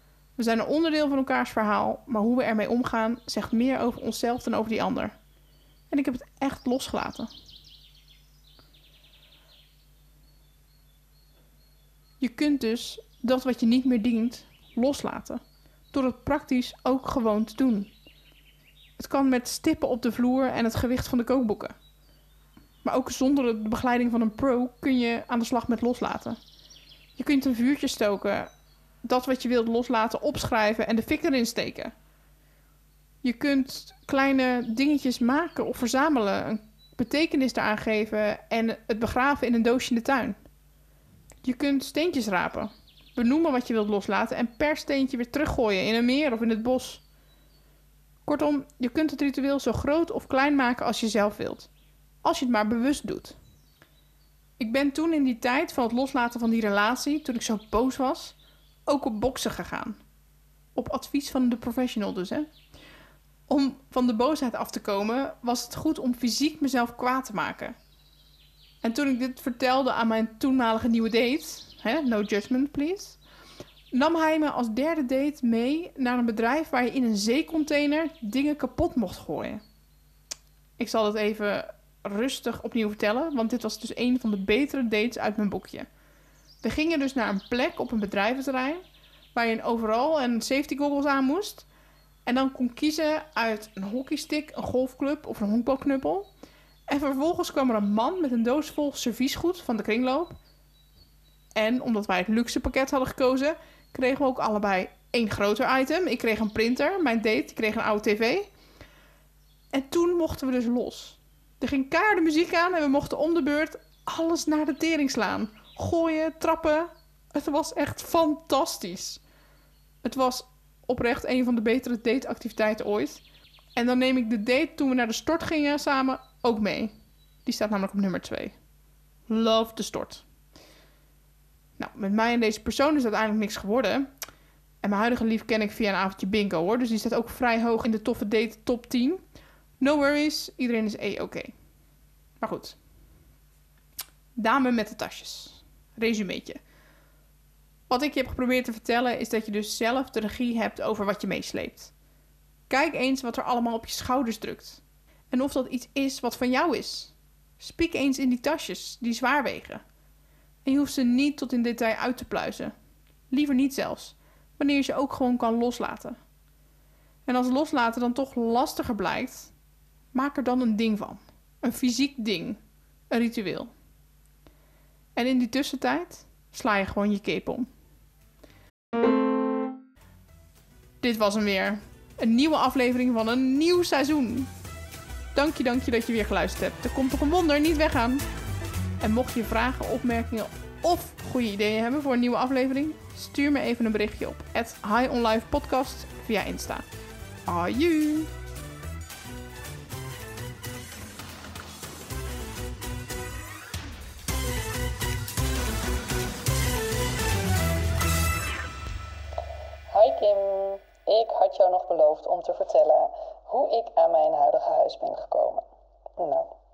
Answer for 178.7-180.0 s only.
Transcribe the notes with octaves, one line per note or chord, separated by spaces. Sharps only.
A#3
A3 C4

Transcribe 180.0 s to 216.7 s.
Dit was hem weer. Een nieuwe aflevering van een nieuw seizoen. Dank je, dank je dat je weer geluisterd hebt. Er komt toch een wonder, niet weggaan. En mocht je vragen, opmerkingen of goede ideeën hebben voor een nieuwe aflevering, stuur me even een berichtje op High On Life Podcast via Insta. Aju! Hi Kim, ik had jou nog beloofd om te vertellen hoe ik aan mijn huidige huis ben gekomen. Nou,